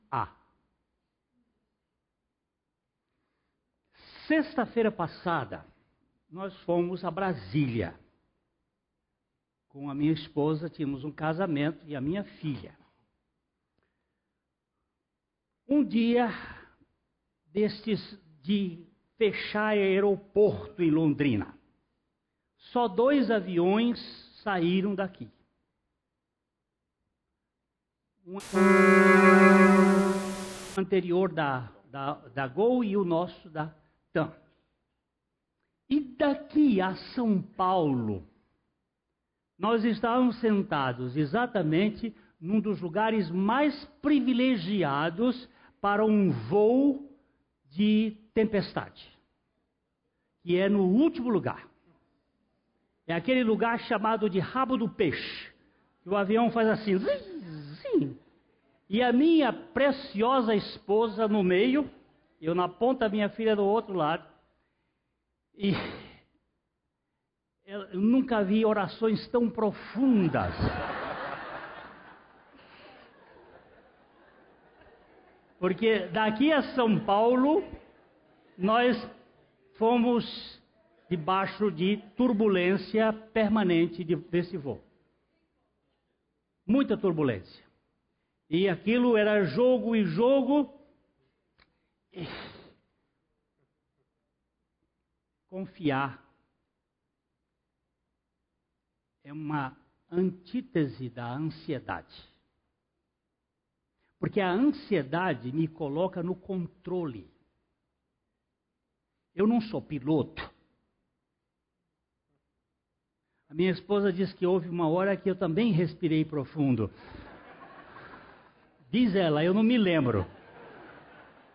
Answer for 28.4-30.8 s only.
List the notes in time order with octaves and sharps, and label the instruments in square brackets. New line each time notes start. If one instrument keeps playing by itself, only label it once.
[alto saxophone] F#3 [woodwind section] G3